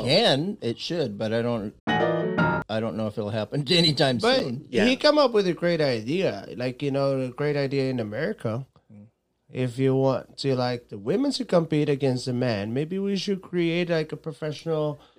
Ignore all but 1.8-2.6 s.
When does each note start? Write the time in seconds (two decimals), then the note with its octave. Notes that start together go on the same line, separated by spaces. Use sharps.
1.87 E1 A2 F#5 G#5 A#6 F#7
1.99 E3 F4 A#4 D5 D#5
2.21 F#3 A3
2.38 D#1 B1 F2 A#5 F6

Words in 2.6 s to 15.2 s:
I don't know if it'll happen anytime But soon. Yeah. he come up with a great idea, like you know, a great idea in America. If you want to like the women to compete against the men, maybe we should create like a professional